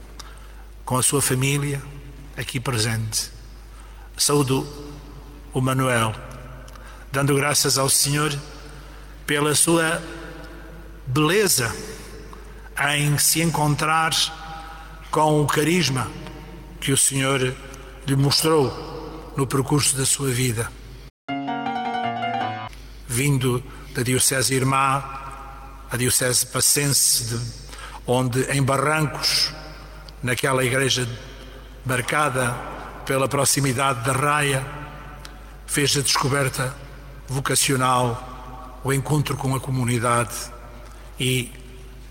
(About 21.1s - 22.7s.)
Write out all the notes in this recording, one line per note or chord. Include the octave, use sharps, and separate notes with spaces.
C#3 F5
A#3 F#5
A#3 G5
F#5
A#3 G5
F#5
A#2 F5
F#5
B3 F5
G5
A2 F#5